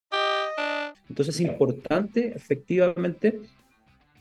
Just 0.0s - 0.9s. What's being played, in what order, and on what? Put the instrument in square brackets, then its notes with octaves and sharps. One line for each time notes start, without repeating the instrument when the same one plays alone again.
[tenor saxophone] G4 [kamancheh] D#5
[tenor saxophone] D4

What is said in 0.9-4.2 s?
Entonces es importante efectivamente